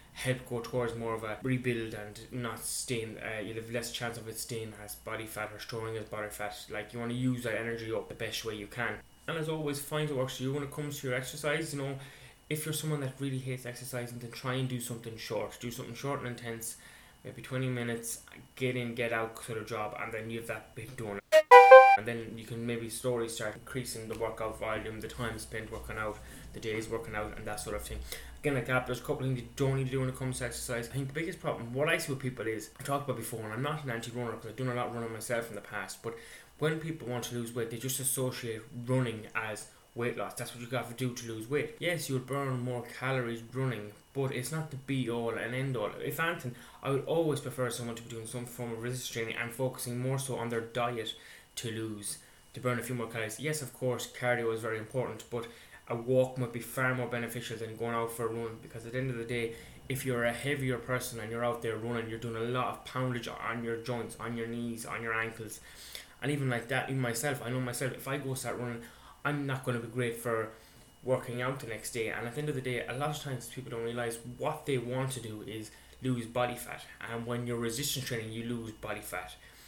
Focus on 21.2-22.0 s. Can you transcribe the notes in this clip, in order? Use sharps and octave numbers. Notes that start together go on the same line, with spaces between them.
D#5
B4 G5
C5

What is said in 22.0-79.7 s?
And then you can maybe slowly start increasing the workout volume, the time spent working out, the days working out, and that sort of thing. Again, like that, there's a couple things you don't need to do when it comes to exercise. I think the biggest problem, what I see with people is, I talked about before, and I'm not an anti runner because I've done a lot of running myself in the past, but when people want to lose weight, they just associate running as weight loss. That's what you got to do to lose weight. Yes, you'll burn more calories running, but it's not the be all and end all. If anything, I would always prefer someone to be doing some form of resistance training and focusing more so on their diet to lose, to burn a few more calories. Yes, of course, cardio is very important, but a walk might be far more beneficial than going out for a run because at the end of the day, if you're a heavier person and you're out there running, you're doing a lot of poundage on your joints, on your knees, on your ankles. And even like that, even myself, I know myself, if I go start running, I'm not going to be great for working out the next day. And at the end of the day, a lot of times people don't realize what they want to do is lose body fat. And when you're resistance training, you lose body fat.